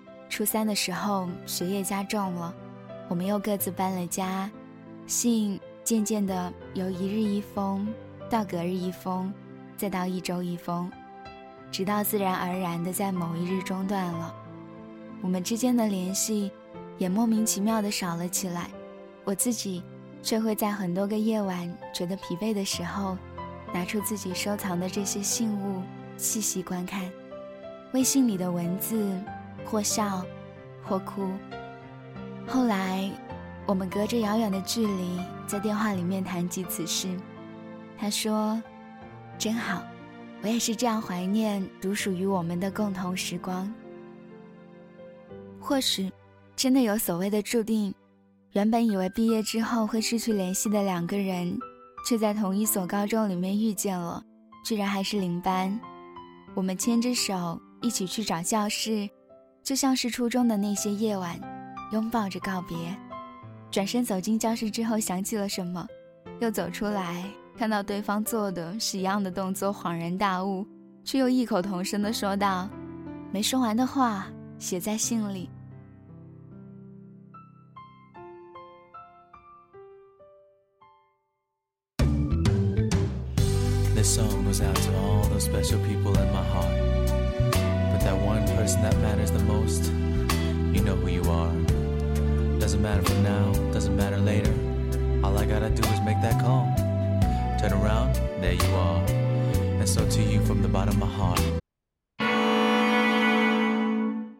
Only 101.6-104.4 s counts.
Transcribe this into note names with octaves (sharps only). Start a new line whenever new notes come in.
A#2 D3 A3 B3 C#4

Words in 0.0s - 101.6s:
初三的时候，学业加重了。我们又各自搬了家，信渐渐的由一日一封到隔日一封，再到一周一封，直到自然而然的在某一日中断了。我们之间的联系也莫名其妙的少了起来。我自己却会在很多个夜晚觉得疲惫的时候，拿出自己收藏的这些信物，细细观看，微信里的文字，或笑，或哭。后来，我们隔着遥远的距离，在电话里面谈及此事。他说：“真好，我也是这样怀念独属于我们的共同时光。”或许，真的有所谓的注定。原本以为毕业之后会失去联系的两个人，却在同一所高中里面遇见了，居然还是邻班。我们牵着手一起去找教室，就像是初中的那些夜晚。拥抱着告别，转身走进教室之后，想起了什么，又走出来，看到对方做的是一样的动作，恍然大悟，却又异口同声的说道：“没说完的话，写在信里。” Doesn't matter for now, doesn't matter later. All I gotta do is make that call. Turn around, there you are. And so to you from the bottom of my heart,